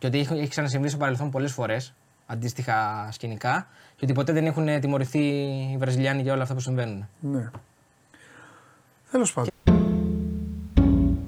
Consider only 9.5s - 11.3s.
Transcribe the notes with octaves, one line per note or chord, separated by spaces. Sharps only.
D#2 F3 G#3 A3
A#1 E2 G2 C#4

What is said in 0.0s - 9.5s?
Και ότι έχει, έχει ξανασυμβεί στο παρελθόν πολλές φορές αντίστοιχα σκηνικά και ότι ποτέ δεν έχουν ε, τιμωρηθεί οι Βραζιλιάνοι για όλα αυτά που συμβαίνουν. ναι. Τέλος Και πάντων.